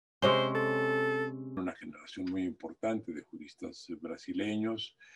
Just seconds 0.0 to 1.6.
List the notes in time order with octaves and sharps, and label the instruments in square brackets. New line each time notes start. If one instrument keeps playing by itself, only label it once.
[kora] C3 G#3 C#4 [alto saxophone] C5
[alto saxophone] A4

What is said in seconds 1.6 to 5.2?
una generación muy importante de juristas brasileños